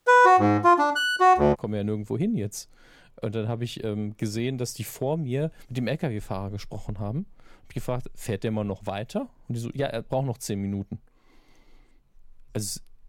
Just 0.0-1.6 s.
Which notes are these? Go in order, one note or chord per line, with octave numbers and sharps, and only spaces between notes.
B4
F#4
G#2
F4
D4
F#6
F#4
D2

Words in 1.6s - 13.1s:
komme ja nirgendwo hin jetzt. Und dann habe ich ähm, gesehen, dass die vor mir mit dem LKW-Fahrer gesprochen haben. Hab gefragt, fährt der mal noch weiter? Und die so, ja, er braucht noch zehn Minuten. Also